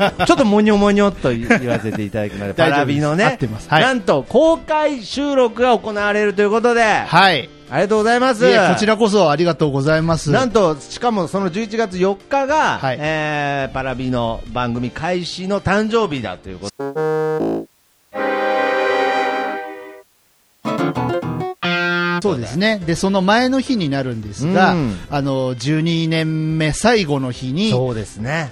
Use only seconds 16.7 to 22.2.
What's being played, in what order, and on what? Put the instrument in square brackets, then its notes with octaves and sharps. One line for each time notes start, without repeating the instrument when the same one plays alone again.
[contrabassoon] C#3
D#3
A1
[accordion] G#3 C4 C#4 [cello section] D#4 G4 B4 [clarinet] C5 [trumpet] G5
[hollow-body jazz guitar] A3 B3 D#4 C#5 D#5 E5
D3 D#3 F3 C#4 F4
B1 E2 B2 B3 C#4 A5
F4 C5
E2 B2 D#3
F#4
[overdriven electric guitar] F3